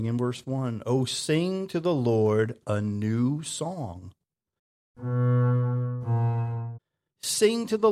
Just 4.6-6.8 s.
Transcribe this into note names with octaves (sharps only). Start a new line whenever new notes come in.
B2
A#2